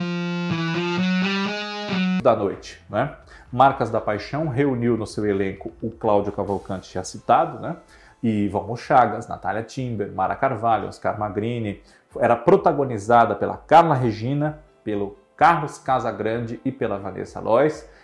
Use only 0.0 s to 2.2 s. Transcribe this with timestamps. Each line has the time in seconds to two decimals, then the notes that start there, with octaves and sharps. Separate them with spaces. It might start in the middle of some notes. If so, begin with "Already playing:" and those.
Already playing: F3
0.51 E3
0.74 F3
0.98 F#3
1.22 G3
1.46 G#3
1.89 G3
1.93 F#3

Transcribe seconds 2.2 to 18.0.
da noite. Né? Marcas da Paixão reuniu no seu elenco o Cláudio Cavalcante já citado, né? e Valmor Chagas, Natália Timber, Mara Carvalho, Oscar Magrini, era protagonizada pela Carla Regina, pelo Carlos Casagrande e pela Vanessa Lois,